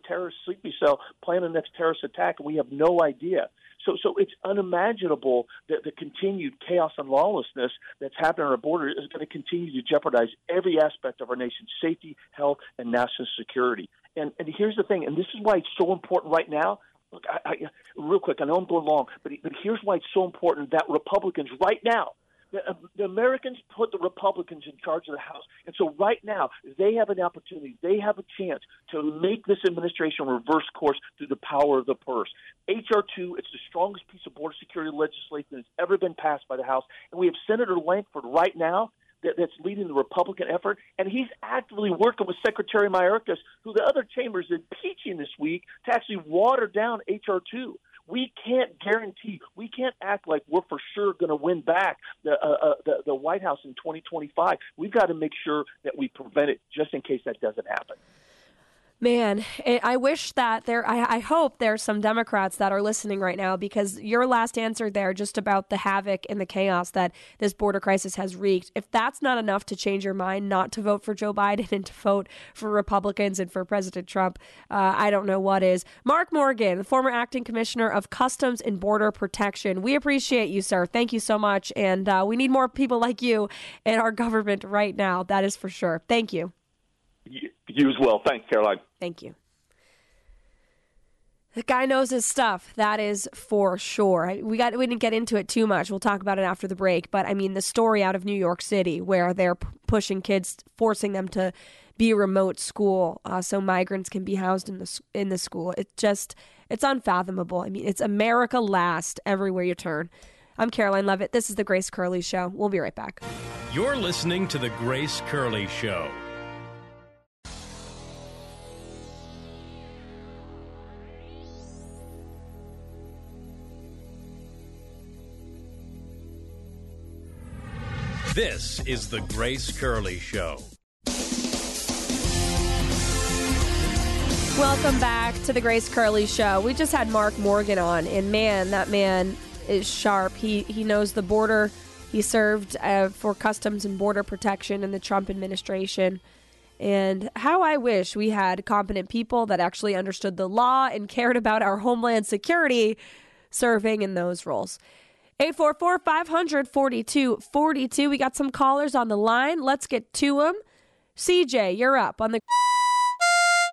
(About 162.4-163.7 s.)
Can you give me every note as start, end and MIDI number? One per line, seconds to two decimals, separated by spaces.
162.51 163.10 83
163.21 163.65 77